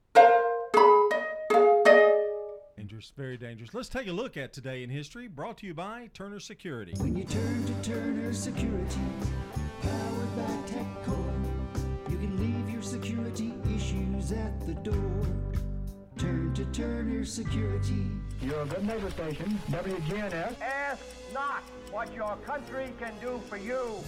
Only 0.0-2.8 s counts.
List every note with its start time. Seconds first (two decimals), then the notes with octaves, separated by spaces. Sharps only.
0.15 A#4 C5 F5
0.74 G#4 B5
1.11 D#5
1.50 G#4 F5
1.85 G#4 D5 D#5